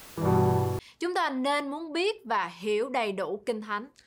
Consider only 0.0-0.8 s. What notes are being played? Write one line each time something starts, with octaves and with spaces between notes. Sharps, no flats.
G2 B2 E3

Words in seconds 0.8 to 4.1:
Chúng ta nên muốn biết và hiểu đầy đủ kinh thánh.